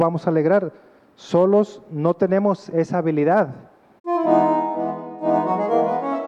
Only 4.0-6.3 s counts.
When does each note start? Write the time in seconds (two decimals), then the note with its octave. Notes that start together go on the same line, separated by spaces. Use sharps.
4.07 F4
4.16 E4
4.25 E3 G#3 B3 D#4
4.74 E3 G#3 B3
5.21 E3 G#3 B3 D#4
5.33 D#4
5.46 F#3 F#4
5.57 G#3 G#4
5.69 E3 G#3 A#3 B3 A#4
5.85 B3 B4
6.01 C#4 C#5
6.11 E5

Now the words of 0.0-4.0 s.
vamos a alegrar. Solos no tenemos esa habilidad